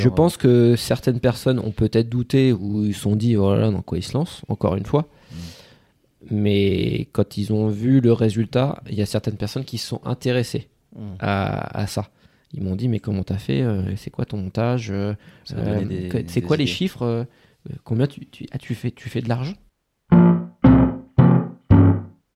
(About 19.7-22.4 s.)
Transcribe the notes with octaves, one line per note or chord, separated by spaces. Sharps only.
G#2 F3 A#3
C2 A#2 F3 C4
C3 F3 A#3
G2 E3 A#3 C#4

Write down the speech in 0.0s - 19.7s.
Je pense que certaines personnes ont peut-être douté ou ils se sont dit voilà dans quoi ils se lancent, encore une fois. Mais quand ils ont vu le résultat, il y a certaines personnes qui se sont intéressées à, à ça. Ils m'ont dit mais comment t'as fait euh, C'est quoi ton montage euh, que- C'est quoi les chiffres euh, Combien tu, tu, ah, tu fais Tu fais de l'argent?